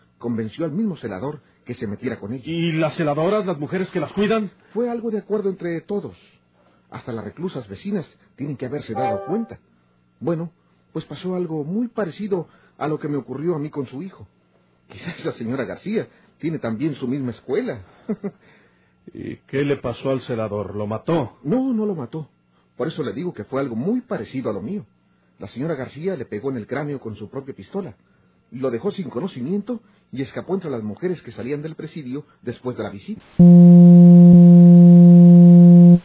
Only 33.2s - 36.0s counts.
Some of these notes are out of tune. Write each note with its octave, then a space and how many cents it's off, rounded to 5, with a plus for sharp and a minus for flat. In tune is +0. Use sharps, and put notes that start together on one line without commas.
F3 +0
F3 -5